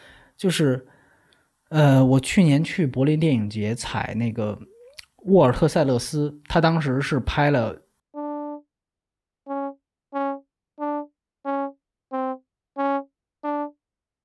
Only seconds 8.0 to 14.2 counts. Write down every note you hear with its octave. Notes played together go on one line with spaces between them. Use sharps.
D4
C#4
C#4
D4
C#4
C4
C#4
D4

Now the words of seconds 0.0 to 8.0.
就是呃，我去年去柏林电影节采那个。沃尔特·塞勒斯，他当时是拍了